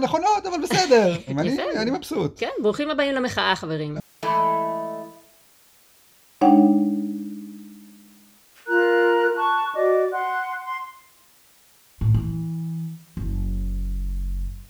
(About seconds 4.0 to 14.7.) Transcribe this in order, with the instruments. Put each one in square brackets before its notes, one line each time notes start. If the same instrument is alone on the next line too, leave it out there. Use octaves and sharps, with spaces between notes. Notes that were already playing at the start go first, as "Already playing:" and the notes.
[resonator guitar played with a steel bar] E3 G#3 A3 E4 A4 D#5
[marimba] G#3 D4 D#4 C#5 F#5 G5
[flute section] F4 A#4 A#5 F#6
A5 C#6 F#6
F#4 D5 D#5 D6
F#5 C6 F#6
C6
[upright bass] A2
E3
F#1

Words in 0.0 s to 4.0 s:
הנכונות, אבל בסדר. אני. אני מבסוט. כן, ברוכים הבאים למחאה, חברים.